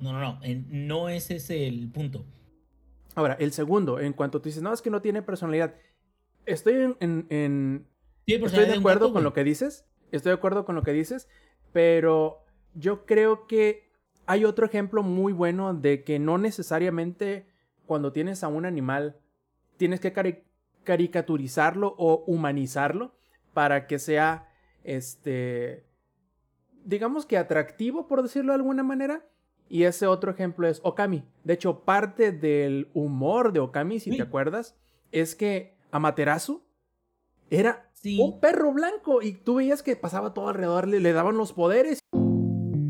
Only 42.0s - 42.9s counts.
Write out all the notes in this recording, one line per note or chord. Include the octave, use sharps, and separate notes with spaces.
A2 F3 A3 C4 F4
D3